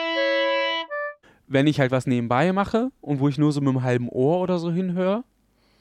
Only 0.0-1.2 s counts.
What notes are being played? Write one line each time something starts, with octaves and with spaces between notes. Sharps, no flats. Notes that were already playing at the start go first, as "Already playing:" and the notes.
Already playing: E4
C#5
D5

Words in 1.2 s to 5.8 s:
wenn ich halt was nebenbei mache und wo ich nur so mit einem halben Ohr oder so hinhöre.